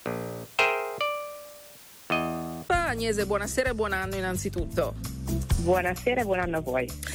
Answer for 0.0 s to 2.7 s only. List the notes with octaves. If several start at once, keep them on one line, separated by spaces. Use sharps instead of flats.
A#1
G#4 A#4 C5 E5 G5
D5
E2 D#5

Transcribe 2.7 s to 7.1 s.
Agnese, buonasera e buon anno innanzitutto. Buonasera e buon anno a voi.